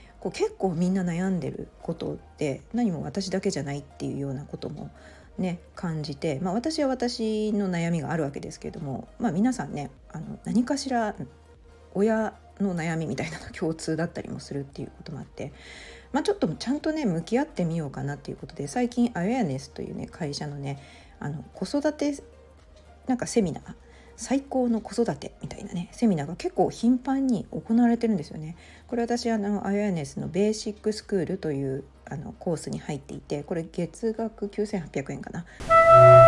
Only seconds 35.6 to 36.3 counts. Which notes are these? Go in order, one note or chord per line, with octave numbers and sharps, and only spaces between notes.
E5
B2 E5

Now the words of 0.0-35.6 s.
こう結構みんな悩んでることって何も私だけじゃないっていうようなこともね感じて、まあ、私は私の悩みがあるわけですけれども、まあ、皆さんねあの何かしら親の悩みみたいなの共通だったりもするっていうこともあって、まあ、ちょっとちゃんとね向き合ってみようかなっていうことで最近アウェアネスというね会社のねあの子育てなんかセミナー最高の子育てみたいなねセミナーが結構頻繁に行われてるんですよね。これ私あのアウェアネスのベーシックスクールというあのコースに入っていてこれ月額9800円かな